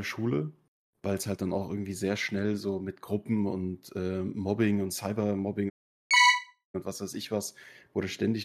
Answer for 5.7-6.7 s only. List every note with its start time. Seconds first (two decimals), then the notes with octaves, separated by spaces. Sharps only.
6.11 C#7
6.14 B5
6.16 B6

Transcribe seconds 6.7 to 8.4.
und was weiß ich was, wurde ständig